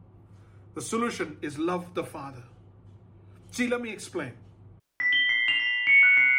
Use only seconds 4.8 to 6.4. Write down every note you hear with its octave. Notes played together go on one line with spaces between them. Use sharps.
B6
G7
C7
F7
B6
C#7
F#6
C7